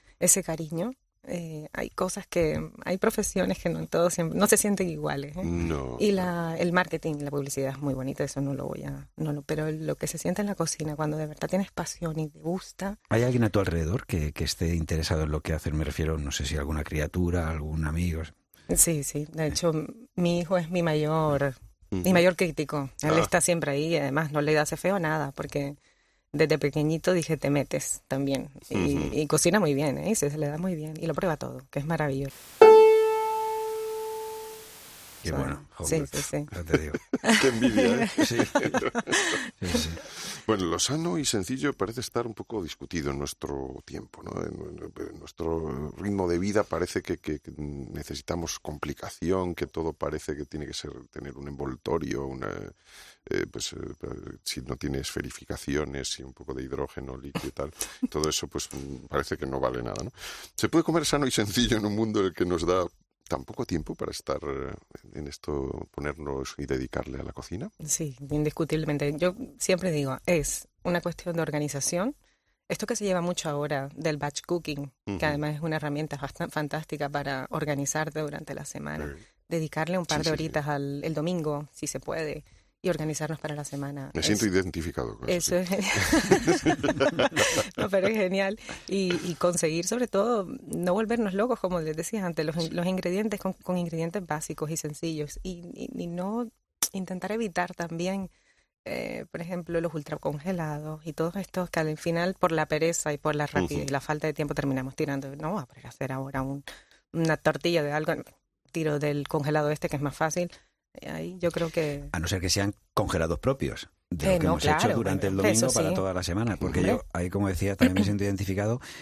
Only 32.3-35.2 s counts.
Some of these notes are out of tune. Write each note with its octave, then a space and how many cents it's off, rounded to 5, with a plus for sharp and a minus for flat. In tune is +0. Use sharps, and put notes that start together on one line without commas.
A4 -5